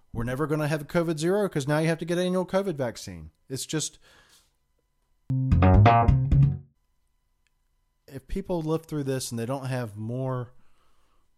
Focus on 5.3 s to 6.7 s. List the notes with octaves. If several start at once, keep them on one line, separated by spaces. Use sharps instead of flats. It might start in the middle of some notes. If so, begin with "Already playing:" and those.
Already playing: C3
F2
F#2
G#2
A#2
C3
C#3
F#2